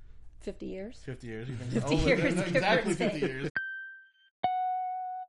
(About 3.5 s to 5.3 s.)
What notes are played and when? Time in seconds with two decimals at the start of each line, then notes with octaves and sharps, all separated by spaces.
3.56 G6
4.44 F#5